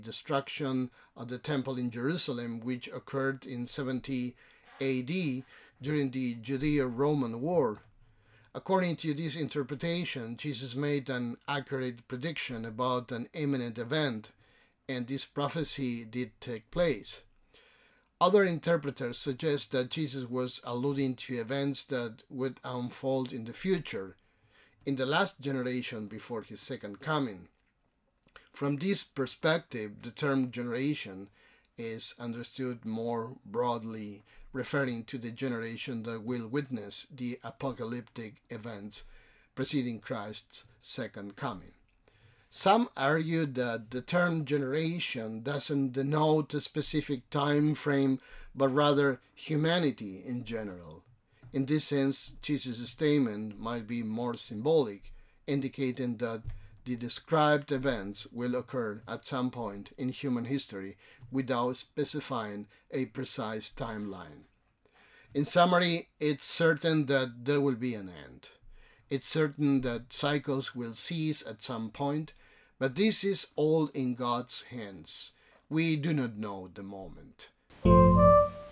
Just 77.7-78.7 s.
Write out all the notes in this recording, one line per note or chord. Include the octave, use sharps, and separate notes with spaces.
A1 G2 F3 A3 C5
D5